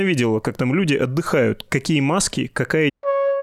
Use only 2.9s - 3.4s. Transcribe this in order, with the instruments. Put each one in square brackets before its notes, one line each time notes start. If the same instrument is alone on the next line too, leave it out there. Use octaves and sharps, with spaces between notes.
[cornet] C#5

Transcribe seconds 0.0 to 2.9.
видела, как там люди отдыхают. Какие маски, какая